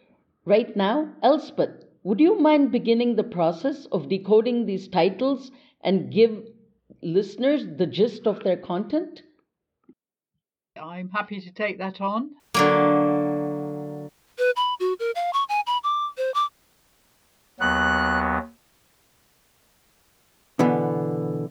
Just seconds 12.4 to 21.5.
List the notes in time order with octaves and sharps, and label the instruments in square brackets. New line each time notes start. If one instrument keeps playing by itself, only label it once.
[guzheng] D3 F#3 A#3
[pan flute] B4
B5
F#4
A#4
F5
C#6
G#5
B5
D6
C5
D6
[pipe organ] D#2 F#3 B3 [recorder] F#6
[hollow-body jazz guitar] B2 D3 E3 B3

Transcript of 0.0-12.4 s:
Right now, Elspeth, would you mind beginning the process of decoding these titles and give listeners the gist of their content? I'm happy to take that on.